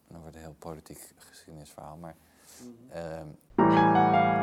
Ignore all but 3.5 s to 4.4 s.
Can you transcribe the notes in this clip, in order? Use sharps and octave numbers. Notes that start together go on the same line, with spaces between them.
A2 E3 G3 A#5
G#5
F#5
F5